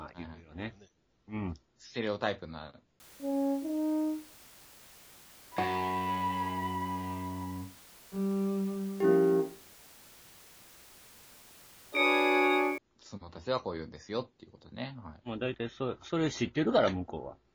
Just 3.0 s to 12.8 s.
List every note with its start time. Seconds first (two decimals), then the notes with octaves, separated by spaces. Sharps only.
3.22 C#4
3.63 D#4
5.58 F#2 F#4 B5
8.13 G3
9.00 F3 A#3 C#4 E4 G4
11.95 D4 F#4 G#4 B4 C#5 D#6 C#7 D7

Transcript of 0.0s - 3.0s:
はいはいまあいろいろねね。うん。ステレオタイプな